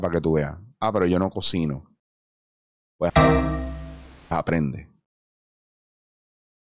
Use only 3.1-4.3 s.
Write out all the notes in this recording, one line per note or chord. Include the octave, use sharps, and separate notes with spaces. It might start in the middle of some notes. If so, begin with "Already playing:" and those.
C2 D#3 C4 E5 D6 A#6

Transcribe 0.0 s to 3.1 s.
para que tú veas. Ah, pero yo no cocino. Pues